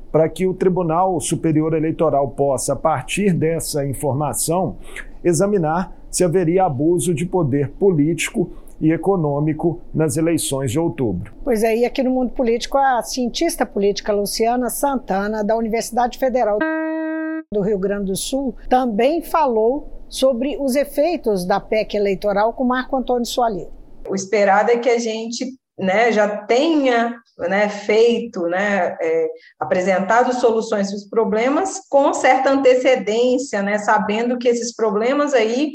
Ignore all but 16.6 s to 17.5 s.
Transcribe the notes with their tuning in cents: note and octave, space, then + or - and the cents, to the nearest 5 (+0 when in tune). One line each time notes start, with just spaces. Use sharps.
D#4 +35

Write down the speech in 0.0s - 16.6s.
para que o Tribunal Superior Eleitoral possa, a partir dessa informação, examinar se haveria abuso de poder político e econômico nas eleições de outubro. Pois é, e aqui no mundo político, a cientista política Luciana Santana, da Universidade Federal